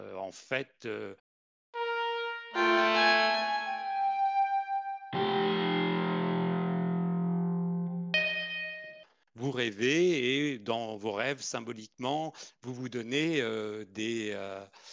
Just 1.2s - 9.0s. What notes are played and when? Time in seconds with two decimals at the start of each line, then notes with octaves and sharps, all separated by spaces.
1.75 A#4
2.54 A3 F4 G5
2.95 G#5
3.66 G5
5.14 F3 G4
8.14 D#5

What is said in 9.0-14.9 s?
vous rêvez et dans vos rêves, symboliquement, vous vous donnez des,